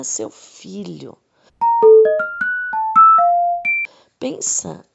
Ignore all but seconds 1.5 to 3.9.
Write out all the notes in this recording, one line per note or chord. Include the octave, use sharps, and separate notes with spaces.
A#5
A4
D#5
F6
F#6
A5
E6
F5
D7